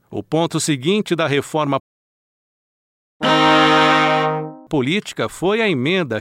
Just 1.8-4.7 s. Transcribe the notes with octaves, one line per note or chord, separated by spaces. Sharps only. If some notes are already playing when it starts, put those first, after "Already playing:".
D#3 C4 D#4